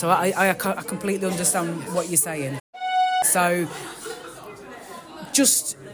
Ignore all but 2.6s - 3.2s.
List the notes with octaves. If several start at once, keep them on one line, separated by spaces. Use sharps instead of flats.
F#5